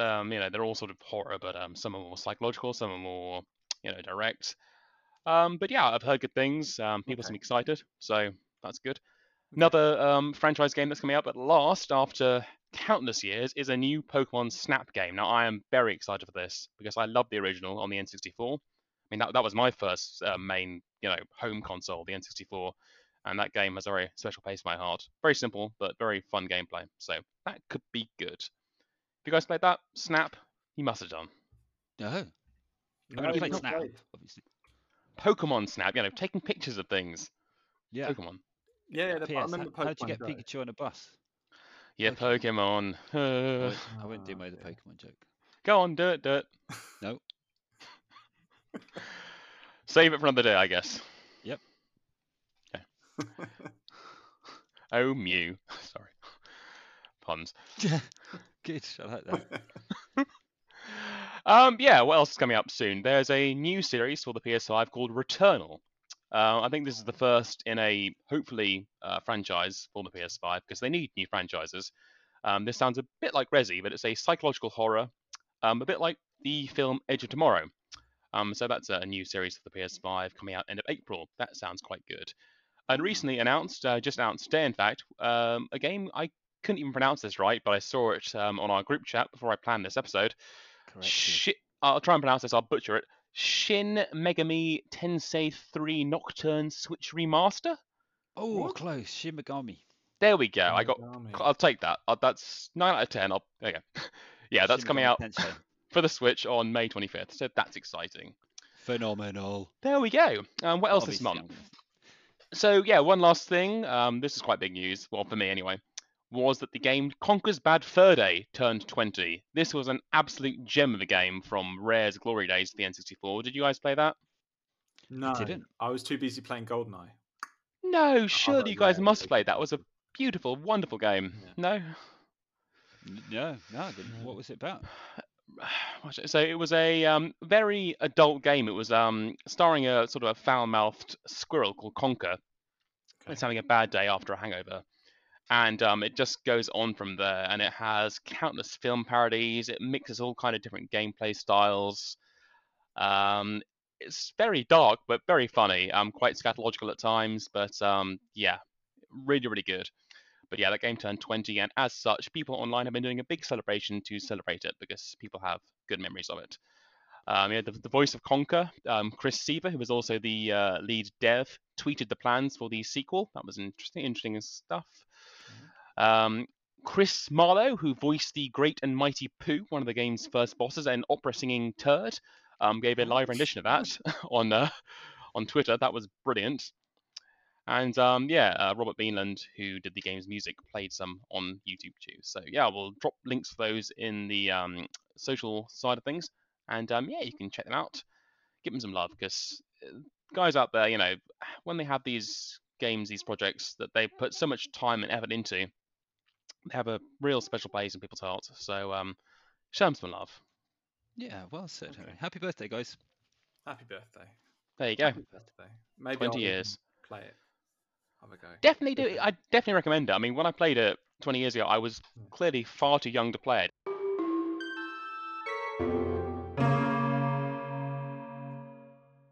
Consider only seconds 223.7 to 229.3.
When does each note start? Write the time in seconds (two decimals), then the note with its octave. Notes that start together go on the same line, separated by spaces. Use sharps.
223.86 G4
224.19 E4
224.60 G6
224.77 A5 E6
225.46 A4 A#4 C#5 C#6 B6
225.80 F2 B2 F3 G4
226.57 C#3 A#3